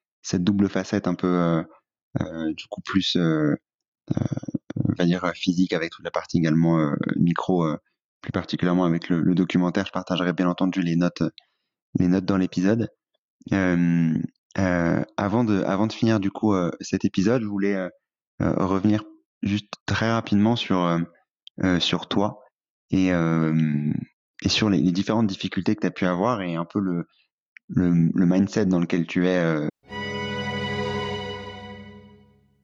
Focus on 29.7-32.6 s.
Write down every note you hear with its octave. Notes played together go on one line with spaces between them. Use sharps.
C#2 G2 G#3 B4 F#5 B5